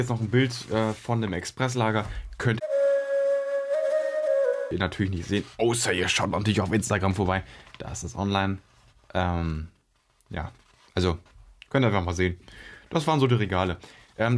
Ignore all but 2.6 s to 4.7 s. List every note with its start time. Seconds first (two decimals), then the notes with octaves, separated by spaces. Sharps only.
2.62 D#5
2.69 C#5
3.74 D#5
3.83 C#5
3.91 D#5
4.23 D#5
4.27 C#5
4.45 B4
4.54 C#5